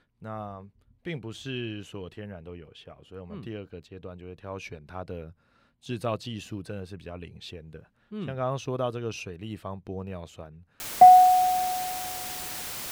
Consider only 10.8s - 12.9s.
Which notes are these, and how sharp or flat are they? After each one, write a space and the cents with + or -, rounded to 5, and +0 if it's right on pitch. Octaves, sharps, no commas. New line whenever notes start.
F#5 -10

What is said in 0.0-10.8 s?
那并不是所有天然都有效，所以我们嗯。第二个阶段就会挑选它的制造技术真的是比较领先的。嗯。像刚刚说到这个水立方玻尿酸，